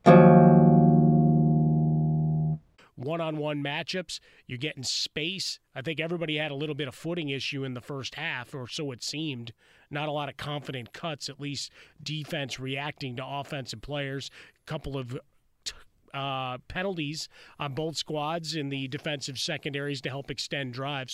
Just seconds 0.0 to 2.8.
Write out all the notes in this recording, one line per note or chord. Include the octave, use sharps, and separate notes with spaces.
D#2 F3 F#3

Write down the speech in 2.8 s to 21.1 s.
one-on-one matchups. You're getting space. I think everybody had a little bit of footing issue in the first half, or so it seemed. Not a lot of confident cuts, at least defense reacting to offensive players. A couple of uh, penalties on both squads in the defensive secondaries to help extend drives.